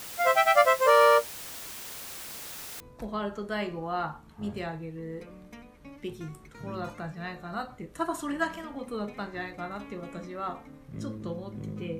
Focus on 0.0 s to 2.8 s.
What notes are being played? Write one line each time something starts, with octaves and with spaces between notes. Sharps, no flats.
F5
C5 E5
E5 G5
E5 G5
D5 F5
C5 E5
C5
A#4 D5